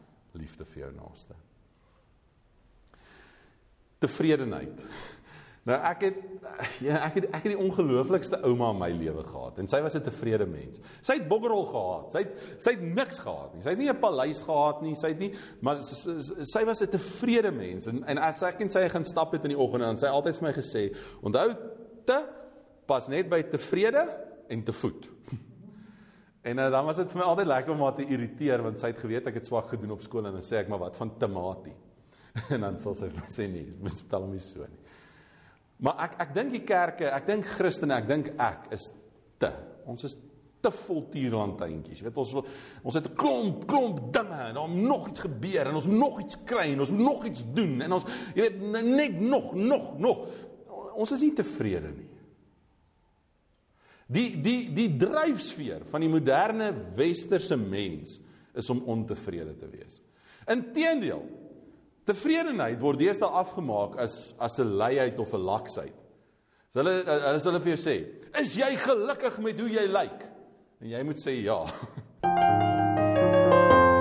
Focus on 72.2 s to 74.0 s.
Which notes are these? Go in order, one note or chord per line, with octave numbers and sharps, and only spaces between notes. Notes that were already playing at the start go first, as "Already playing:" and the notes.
F3 G5
F5
G5
G#2
F5
G#2
G5
G#2 D#5
C#5
F3
C#5
F3
C5
F2 C5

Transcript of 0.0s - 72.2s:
liefde vir jou naaste. Tevredenheid. Nou ek het ja, ek het ek het die ongelooflikste ouma in my lewe gehad en sy was 'n tevrede mens. Sy het boggerol gehad. Sy het sy het niks gehad nie. Sy het nie 'n paleis gehad nie. Sy het nie maar sy was 'n tevrede mens en en as ek en sy gaan stap het in die oggend en sy altyd vir my gesê, onthou te pas net by tevrede en te voet. En uh, dan was dit vir my altyd lekker om haar te irriteer want sy het geweet ek het swak gedoen op skool en dan sê ek maar wat van tamatie. en dan sal sy vir my sê nee, dit spel hom nie so nie. Maar ek ek dink die kerke, ek dink Christene, ek dink ek is te. Ons is te vol tierlantuintjies. Weet ons ons het 'n klomp klomp dinge en dan nog iets gebeur en ons nog iets kry en ons nog iets doen en ons jy weet net nog nog nog ons is nie tevrede nie. Die die die dryfsfeer van die moderne westerse mens is om ontevrede te wees. Inteendeel, Tevredenheid word deesdae afgemaak as as 'n luiheid of 'n laksheid. So hulle hulle hulle vir jou sê, "Is jy gelukkig met hoe jy lyk?" En jy moet sê ja.